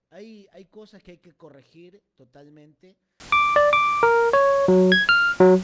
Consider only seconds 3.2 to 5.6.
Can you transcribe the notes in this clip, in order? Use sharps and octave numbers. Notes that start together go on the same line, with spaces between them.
D6
D5
D6
A#4
C#5
F#3
G#6
F6
F#3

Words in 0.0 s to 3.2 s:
Hay, hay cosas que hay que corregir totalmente.